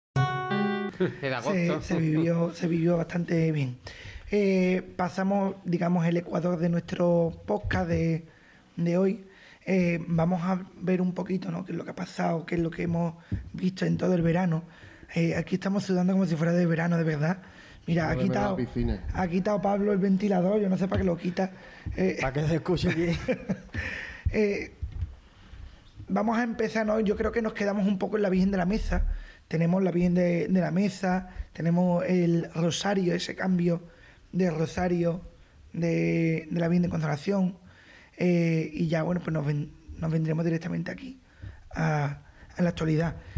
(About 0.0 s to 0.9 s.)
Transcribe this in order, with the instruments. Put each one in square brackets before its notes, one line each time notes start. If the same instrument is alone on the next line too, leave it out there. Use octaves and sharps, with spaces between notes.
[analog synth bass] C#3 [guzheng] F#4
[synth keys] G#3 [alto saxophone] G4